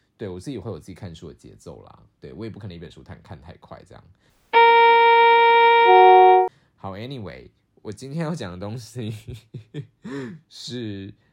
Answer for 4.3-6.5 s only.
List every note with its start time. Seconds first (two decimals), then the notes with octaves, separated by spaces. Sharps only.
4.53 A#4
5.87 F#4